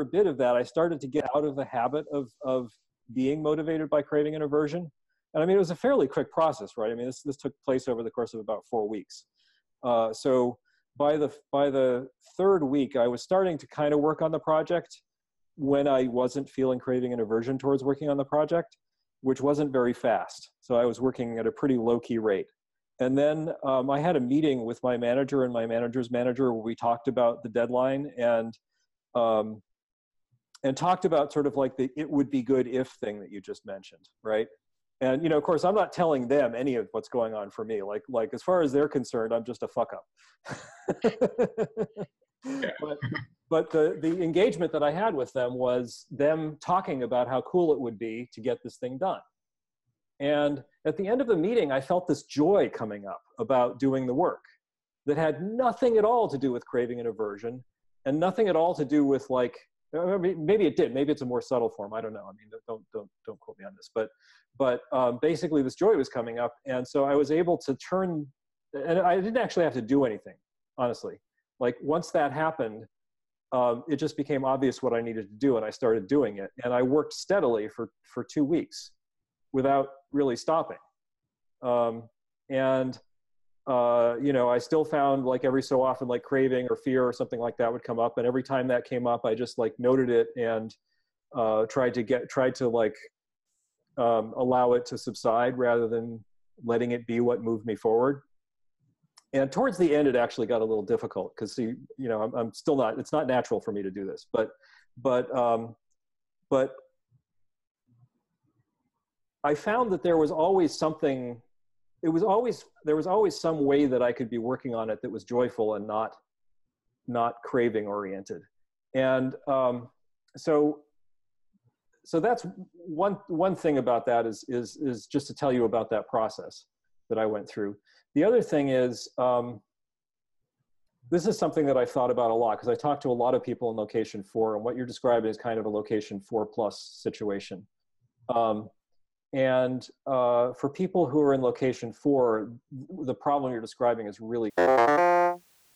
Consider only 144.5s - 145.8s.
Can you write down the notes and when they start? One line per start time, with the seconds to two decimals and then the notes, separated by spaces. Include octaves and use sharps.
144.58 F2
144.67 C3
144.77 A#2
144.87 D3
144.97 F3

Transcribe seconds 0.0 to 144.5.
a bit of that, I started to get out of the habit of of being motivated by craving and aversion. And I mean, it was a fairly quick process, right? I mean, this this took place over the course of about four weeks. Uh, so by the by the third week, I was starting to kind of work on the project when I wasn't feeling craving and aversion towards working on the project, which wasn't very fast. So I was working at a pretty low key rate. And then um, I had a meeting with my manager and my manager's manager where we talked about the deadline and um, and talked about sort of like the it would be good if thing that you just mentioned, right? And you know of course i'm not telling them any of what's going on for me. Like like as far as they're concerned i'm just a fuck up. But but the the engagement that i had with them was them talking about how cool it would be to get this thing done. And at the end of the meeting i felt this joy coming up about doing the work that had nothing at all to do with craving and aversion and nothing at all to do with like maybe it did. Maybe it's a more subtle form. I don't know. I mean, don't don't don't quote me on this. But but um, basically, this joy was coming up, and so I was able to turn. And I didn't actually have to do anything, honestly. Like once that happened, um, it just became obvious what I needed to do, and I started doing it. And I worked steadily for for two weeks, without really stopping. Um, and uh, you know, I still found like every so often, like craving or fear or something like that would come up. And every time that came up, I just like noted it and uh, tried to get, tried to like um, allow it to subside rather than letting it be what moved me forward. And towards the end, it actually got a little difficult because, see, you know, I'm, I'm still not, it's not natural for me to do this, but, but, um, but I found that there was always something it was always there was always some way that I could be working on it that was joyful and not not craving oriented, and um, so so that's one one thing about that is is is just to tell you about that process that I went through. The other thing is um, this is something that I thought about a lot because I talked to a lot of people in location four, and what you're describing is kind of a location four plus situation. Um, and uh, for people who are in location four, the problem you're describing is really